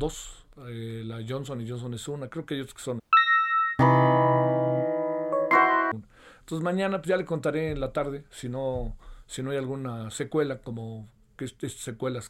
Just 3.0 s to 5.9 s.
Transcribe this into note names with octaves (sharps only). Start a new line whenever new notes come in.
E6 A#6
C3 D#3 E3 B5
C#5
E4 F#4 C5 C6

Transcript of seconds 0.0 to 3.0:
dos. Eh, la Johnson y Johnson es una. Creo que ellos son